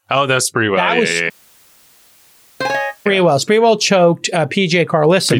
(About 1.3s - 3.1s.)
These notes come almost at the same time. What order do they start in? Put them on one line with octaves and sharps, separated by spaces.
C5 G#5 C#5 D#5